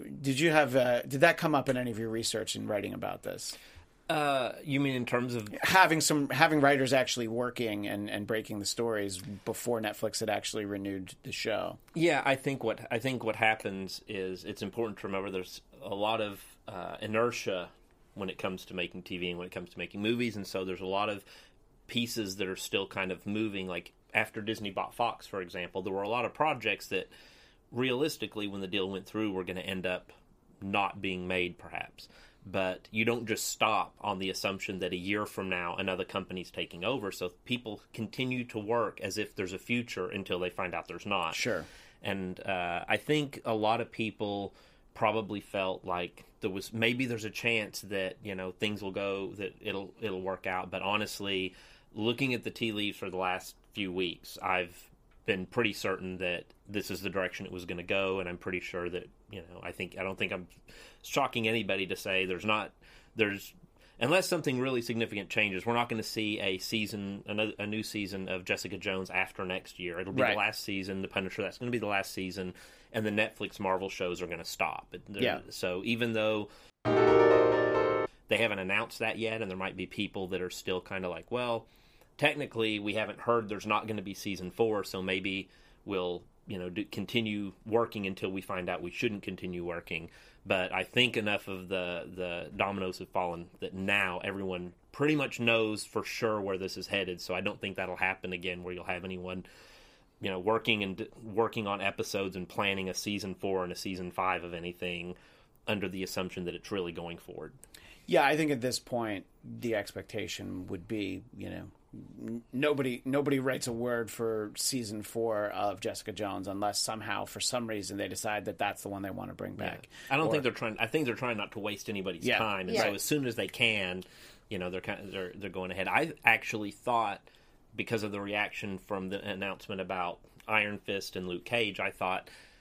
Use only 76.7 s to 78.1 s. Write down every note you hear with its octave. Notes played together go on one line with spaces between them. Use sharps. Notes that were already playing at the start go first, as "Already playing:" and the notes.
A#2 D#4 G4
F#4 A4
G4 A#4
A#4 D5
C5 D#5
A#4 D5
A4 C5